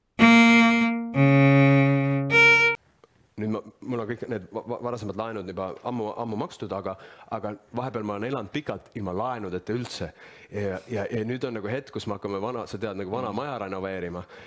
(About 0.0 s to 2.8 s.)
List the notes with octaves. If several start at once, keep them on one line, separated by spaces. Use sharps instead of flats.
A#3
C#3
A#4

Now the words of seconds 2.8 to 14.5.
nüüd ma, mul on kõik need varasemad laenud juba ammu, ammu makstud, aga, aga vahepeal ma olen elanud pikalt ilma laenudeta üldse. ja, ja, ja nüüd on nagu hetk, kus me hakkame vana, sa tead, nagu vana maja renoveerima